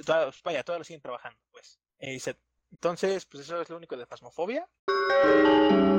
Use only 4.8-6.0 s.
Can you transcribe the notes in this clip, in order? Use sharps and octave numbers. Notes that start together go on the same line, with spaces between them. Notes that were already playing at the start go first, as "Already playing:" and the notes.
G4 C#6 F#6
G4 C#5 G6
D#4 G#4 C#5
G#5 A5
G3 G4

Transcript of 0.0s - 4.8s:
vaya, todavía lo siguen trabajando, pues. Eh, entonces, pues eso es lo único de Fasmofobia.